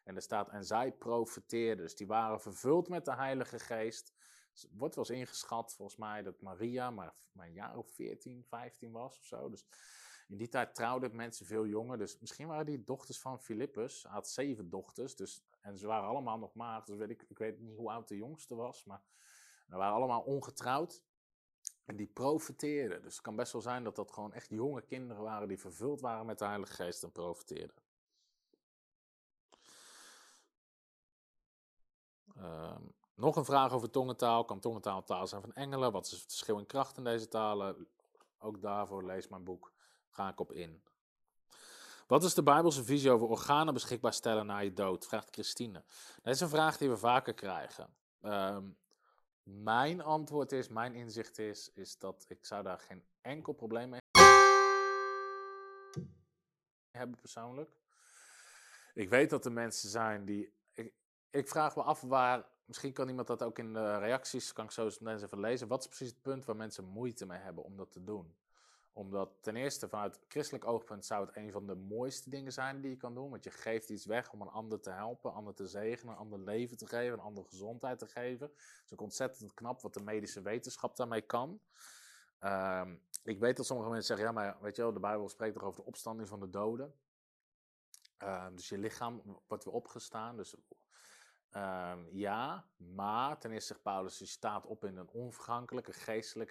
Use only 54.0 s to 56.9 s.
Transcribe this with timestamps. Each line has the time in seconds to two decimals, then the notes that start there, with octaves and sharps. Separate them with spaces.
54.15 G4 C5 G#5 C6 C#6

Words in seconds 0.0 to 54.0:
En er staat, en zij profeteerden. Dus die waren vervuld met de Heilige Geest. wordt wel eens ingeschat, volgens mij, dat Maria maar, maar een jaar of 14, 15 was of zo. Dus in die tijd trouwden mensen veel jonger. Dus misschien waren die dochters van Filippus. Hij had zeven dochters. Dus, en ze waren allemaal nog maagd. Dus weet ik, ik weet niet hoe oud de jongste was. Maar ze waren allemaal ongetrouwd. En die profeteerden. Dus het kan best wel zijn dat dat gewoon echt jonge kinderen waren die vervuld waren met de Heilige Geest en profeteerden. Ehm, nog een vraag over tongentaal. Kan tongentaal taal zijn van engelen? Wat is het verschil in kracht in deze talen? Ook daarvoor lees mijn boek. Ga ik op in. Wat is de Bijbelse visie over organen beschikbaar stellen na je dood? Vraagt Christine. Dat is een vraag die we vaker krijgen. Um, mijn antwoord is, mijn inzicht is, is dat ik zou daar geen enkel probleem mee